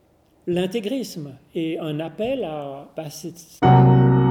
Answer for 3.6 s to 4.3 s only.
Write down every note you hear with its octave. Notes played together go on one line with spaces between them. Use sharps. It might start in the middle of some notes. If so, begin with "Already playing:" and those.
C2 C3 F#3 A#3 F#5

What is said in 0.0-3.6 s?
l'intégrisme et un appel à bah,